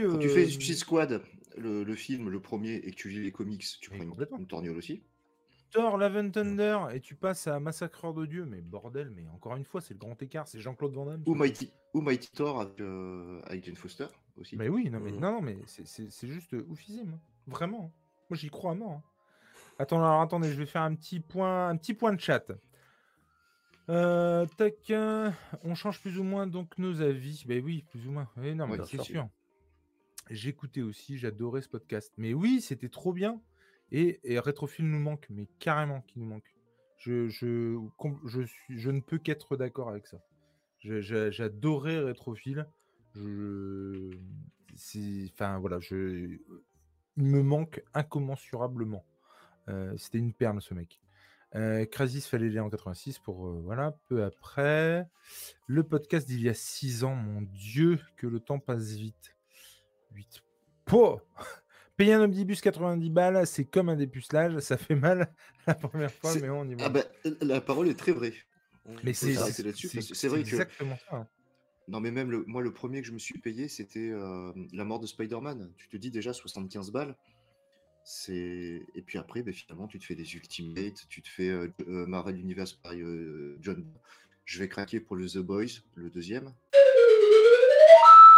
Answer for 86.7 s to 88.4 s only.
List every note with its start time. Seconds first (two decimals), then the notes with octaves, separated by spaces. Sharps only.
86.73 C#5
86.85 C5
86.96 A#4
87.08 A4
87.20 G#4
87.31 A4
87.43 A#4
87.52 B4
87.60 C5
87.69 D5
87.78 D#5
87.87 E5
87.96 A#5
88.04 E6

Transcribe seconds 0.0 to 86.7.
Quand tu euh, fais Suicide Squad, le, le film, le premier, et que tu lis les comics, tu prends une, une torgnole aussi. Thor, Love and Thunder et tu passes à Massacreur de Dieu, mais bordel, mais encore une fois, c'est le grand écart, c'est Jean-Claude Van Damme. Ou Mighty, ou Mighty Thor avec, euh, avec Jane Foster aussi. Mais oui, non, mais, non, non, mais c'est- juste oufissime. hein. Vraiment. Moi, j'y crois à mort. Attends, alors, attendez, je vais faire un petit point, un petit point de chat. Euh, tac, euh, on change plus ou moins donc nos avis. Ben oui, plus ou moins. Oui, non, mais Ouais, c'est sûr. J'écoutais aussi, j'adorais ce podcast. Mais oui, c'était trop bien. Et, et nous manque, mais carrément qui nous manque. Je, je, je, suis, je ne peux qu'être d'accord avec ça. J'adorais. Je, c'est, enfin voilà, je, il me manque incommensurablement. Euh, C'était une perle ce mec. Euh, Crasis fallait lire en 86 pour euh, voilà. Peu après, le podcast d'il y a 6 ans. Mon Dieu, que le temps passe vite. 8. Po Payer un omnibus 90 balles, c'est comme un dépucelage, ça fait mal la première fois, mais on y va. Ah bah, la parole est très vraie. mais faut c'est c'est vrai que- exactement ça. hein. Non, mais même le, moi, le premier que je me suis payé, c'était euh, La mort de Spider-Man. Tu te dis déjà 75 balles. C'est et puis après, ben, finalement, tu te fais des Ultimates, tu te fais euh, euh, Marvel Universe par euh, John. Je vais craquer pour le The Boys, le deuxième.